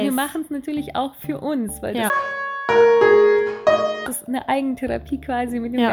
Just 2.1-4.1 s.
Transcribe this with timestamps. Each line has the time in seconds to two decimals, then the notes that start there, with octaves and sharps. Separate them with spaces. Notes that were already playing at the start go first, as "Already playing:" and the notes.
Already playing: C#5
2.69 A#4
3.01 G#4
3.67 D#5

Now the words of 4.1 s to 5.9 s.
das ist eine Eigentherapie quasi mit dem Ja.